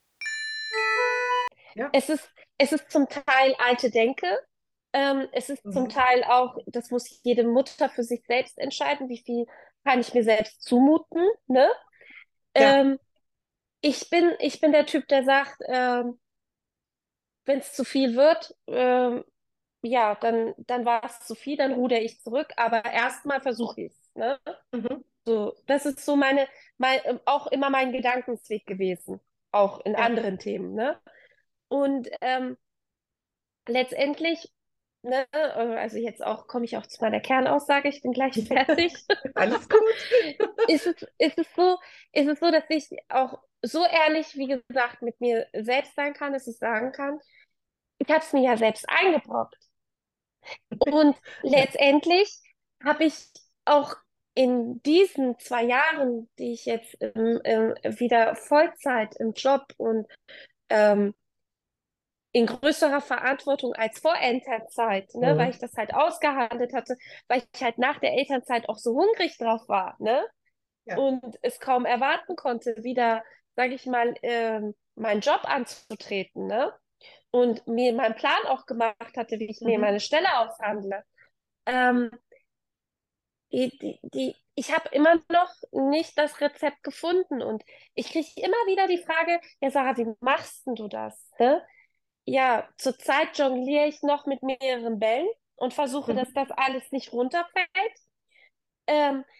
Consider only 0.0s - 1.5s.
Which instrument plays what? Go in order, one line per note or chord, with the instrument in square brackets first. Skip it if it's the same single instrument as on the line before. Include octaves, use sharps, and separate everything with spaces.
[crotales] A6 D7
[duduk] A4 [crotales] B6 D#7
[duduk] B4
[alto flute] B5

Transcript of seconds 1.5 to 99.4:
Ja. Es ist, es ist zum Teil alte Denke, ähm, es ist mhm. zum Teil auch, das muss jede Mutter für sich selbst entscheiden, wie viel kann ich mir selbst zumuten. Ne? Ja. Ähm, ich, bin, ich bin der Typ, der sagt, ähm, wenn es zu viel wird, ähm, ja, dann, dann war es zu viel, dann ruder ich zurück, aber erstmal versuche ich es. Ne? Mhm. So, das ist so meine, mein, auch immer mein Gedankensweg gewesen, auch in ja. anderen Themen. Ne? Und ähm, letztendlich, ne, also jetzt auch komme ich auch zu meiner Kernaussage, ich bin gleich fertig. Alles gut. ist, es, ist, es so, ist es so, dass ich auch so ehrlich, wie gesagt, mit mir selbst sein kann, dass ich sagen kann, ich habe es mir ja selbst eingebrockt. Und letztendlich habe ich auch in diesen zwei Jahren, die ich jetzt im, im, wieder Vollzeit im Job und ähm, in größerer Verantwortung als vor Elternzeit, ne, mhm. weil ich das halt ausgehandelt hatte, weil ich halt nach der Elternzeit auch so hungrig drauf war, ne? Ja. Und es kaum erwarten konnte, wieder, sage ich mal, ähm, meinen Job anzutreten, ne? Und mir meinen Plan auch gemacht hatte, wie ich mhm. mir meine Stelle aushandle. Ähm, die, die, die, ich habe immer noch nicht das Rezept gefunden und ich kriege immer wieder die Frage, ja Sarah, wie machst denn du das? Ne? ja, zurzeit jongliere ich noch mit mehreren Bällen und versuche, mhm. dass das alles nicht runterfällt. Ähm,